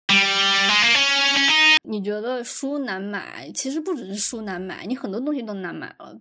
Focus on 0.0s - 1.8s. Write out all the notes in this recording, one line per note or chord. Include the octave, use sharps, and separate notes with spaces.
G3
G#3
A#3
C#4
C#4
D#4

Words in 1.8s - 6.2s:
你觉得书难买，其实不只是书难买，你很多东西都难买了。